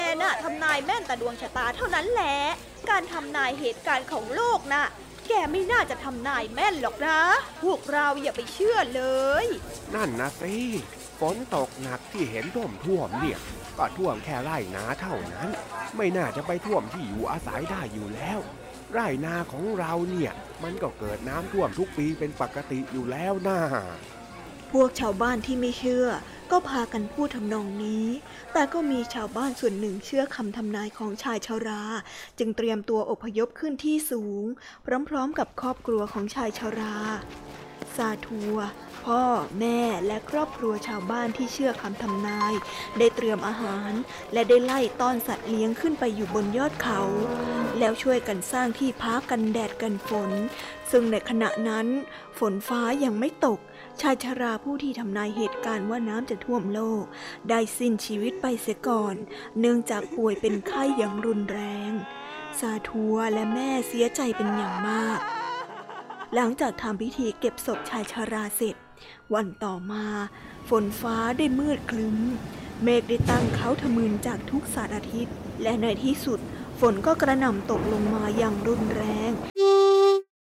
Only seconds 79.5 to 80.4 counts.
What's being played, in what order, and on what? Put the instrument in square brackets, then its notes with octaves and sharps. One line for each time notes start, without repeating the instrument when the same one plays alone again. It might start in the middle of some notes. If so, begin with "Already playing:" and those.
[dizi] G4